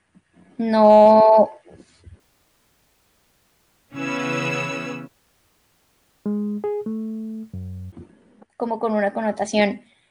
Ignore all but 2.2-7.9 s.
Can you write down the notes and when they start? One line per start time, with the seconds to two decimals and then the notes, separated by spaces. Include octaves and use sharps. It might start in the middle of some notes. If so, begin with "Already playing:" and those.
3.95 C#3 E3 B3 C#4 B4 E6
6.26 G#3
6.64 G#4
6.86 A3
7.54 F#2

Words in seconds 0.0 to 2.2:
No